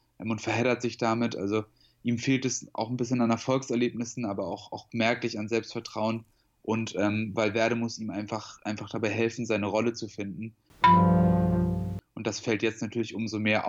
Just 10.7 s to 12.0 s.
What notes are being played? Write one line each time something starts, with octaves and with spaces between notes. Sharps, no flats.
B1 G2 F3 B5